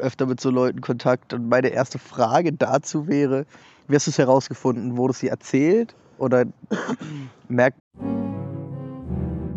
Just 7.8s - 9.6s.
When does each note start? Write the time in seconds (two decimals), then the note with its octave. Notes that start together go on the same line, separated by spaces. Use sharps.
7.97 G#1 G3 A#3 B3 C#4
8.33 C#3 E3 F#3
8.71 C#3 C4
9.06 F1 D#2 E3 F3 G3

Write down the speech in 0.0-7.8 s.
öfter mit so Leuten Kontakt. Und meine erste Frage dazu wäre, wie hast du es herausgefunden? Wurde es dir erzählt? Oder merkt